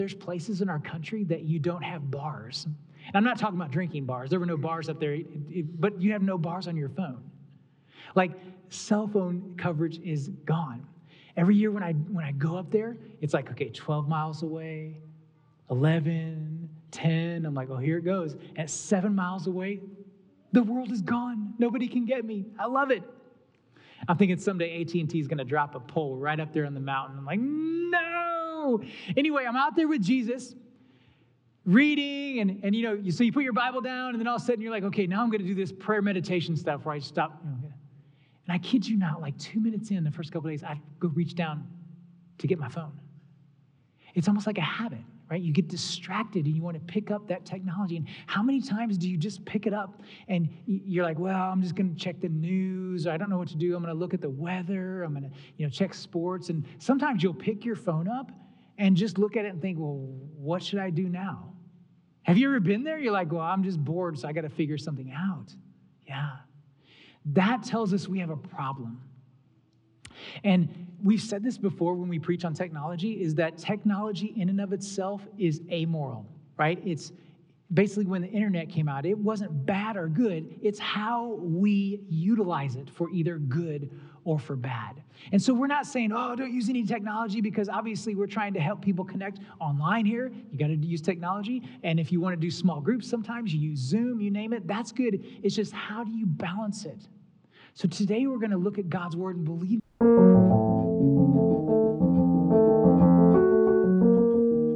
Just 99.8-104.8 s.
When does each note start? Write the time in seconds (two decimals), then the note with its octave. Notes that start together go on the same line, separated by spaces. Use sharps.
100.01 A#3
100.17 F#3
100.34 A2
100.50 A2
100.67 F2
100.83 A3
101.00 C#3
101.17 F2
101.34 A3
101.51 D#3
101.68 A3
101.83 D#3
102.00 F2
102.17 F2
102.34 D#3
102.50 A3
102.67 D#3
102.83 F2
103.00 F2
103.17 A3
103.34 F#4
103.51 A3
103.67 F#4
103.84 F#3
104.01 A#3
104.17 A#3
104.34 A#3
104.51 D#3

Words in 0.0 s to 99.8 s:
there's places in our country that you don't have bars. And I'm not talking about drinking bars, there were no bars up there, but you have no bars on your phone. Like cell phone coverage is gone. Every year when I when I go up there, it's like, okay, 12 miles away, 11, 10. I'm like, oh, here it goes. At seven miles away, the world is gone. Nobody can get me. I love it. I'm thinking someday AT&T is going to drop a pole right up there on the mountain. I'm like, no. Anyway, I'm out there with Jesus reading and, and you know so you put your bible down and then all of a sudden you're like okay now i'm going to do this prayer meditation stuff where i stop you know, and I kid you not, like two minutes in the first couple days, I'd go reach down to get my phone. It's almost like a habit, right? You get distracted and you want to pick up that technology. And how many times do you just pick it up and you're like, well, I'm just going to check the news. Or I don't know what to do. I'm going to look at the weather. I'm going to, you know, check sports. And sometimes you'll pick your phone up and just look at it and think, well, what should I do now? Have you ever been there? You're like, well, I'm just bored, so I got to figure something out. Yeah. That tells us we have a problem. And we've said this before when we preach on technology is that technology in and of itself is amoral, right? It's basically when the internet came out, it wasn't bad or good, it's how we utilize it for either good or for bad. And so we're not saying, oh, don't use any technology because obviously we're trying to help people connect online here. You got to use technology. And if you want to do small groups, sometimes you use Zoom, you name it, that's good. It's just how do you balance it? So today we're going to look at God's word, and believe